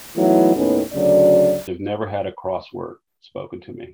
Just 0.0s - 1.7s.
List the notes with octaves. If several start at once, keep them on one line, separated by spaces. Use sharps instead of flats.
E3 F#3 A3 B3 D#4 E4
D#2 A2 D#3 B3 C#4
D2 C#3 F#3 D5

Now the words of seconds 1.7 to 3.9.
I've never had a crossword spoken to me.